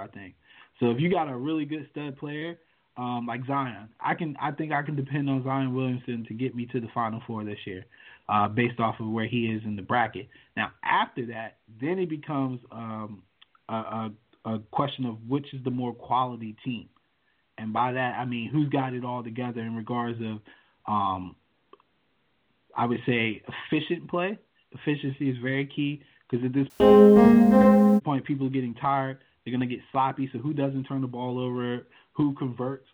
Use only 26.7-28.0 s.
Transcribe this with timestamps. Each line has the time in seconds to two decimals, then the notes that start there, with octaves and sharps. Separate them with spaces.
26.80 G#3 C4
27.16 A#3
27.51 C4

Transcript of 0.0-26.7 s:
I think so. If you got a really good stud player um, like Zion, I can I think I can depend on Zion Williamson to get me to the Final Four this year, uh, based off of where he is in the bracket. Now after that, then it becomes um, a, a, a question of which is the more quality team, and by that I mean who's got it all together in regards of um, I would say efficient play. Efficiency is very key because at this